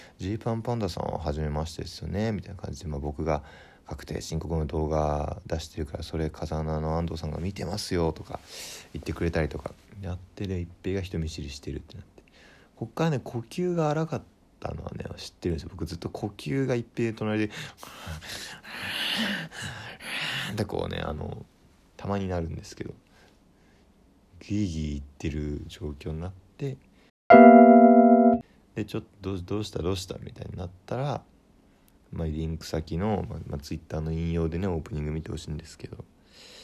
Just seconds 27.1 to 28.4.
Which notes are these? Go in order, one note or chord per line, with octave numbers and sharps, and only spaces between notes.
A#3 B3 G4 B4 E5 F5